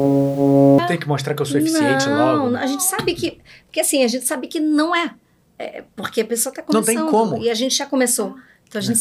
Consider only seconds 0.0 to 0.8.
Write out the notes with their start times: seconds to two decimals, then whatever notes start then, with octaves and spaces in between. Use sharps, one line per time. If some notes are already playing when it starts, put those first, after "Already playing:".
Already playing: C#3
0.36 C#3